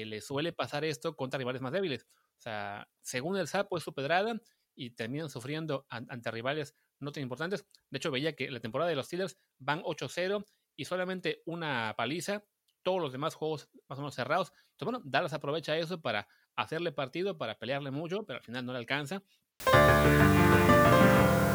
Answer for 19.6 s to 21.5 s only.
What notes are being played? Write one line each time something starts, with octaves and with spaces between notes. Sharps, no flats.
C5
D2 D5
D2
D3
G2
F3
D3
B2 D5
B1
C5
G3
E1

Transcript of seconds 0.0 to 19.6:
le suele pasar esto contra rivales más débiles. O sea, según el sapo es su pedrada y terminan sufriendo ante rivales no tan importantes. De hecho, veía que la temporada de los Steelers van 8-0 y solamente una paliza, todos los demás juegos más o menos cerrados. Entonces, bueno, Dallas aprovecha eso para hacerle partido, para pelearle mucho, pero al final no le alcanza.